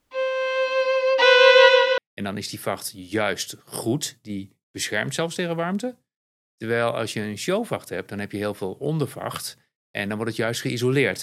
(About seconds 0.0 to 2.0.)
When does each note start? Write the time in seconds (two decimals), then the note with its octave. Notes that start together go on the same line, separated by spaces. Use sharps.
0.14 C5
1.19 B4 C5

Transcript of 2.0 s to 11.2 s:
En dan is die vacht juist goed. Die beschermt zelfs tegen warmte. Terwijl als je een showvacht hebt, dan heb je heel veel ondervacht. En dan wordt het juist geïsoleerd.